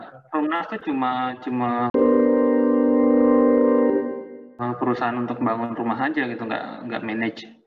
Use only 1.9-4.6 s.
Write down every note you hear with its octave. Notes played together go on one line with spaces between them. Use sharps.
B3 D4 G4 A#4 C5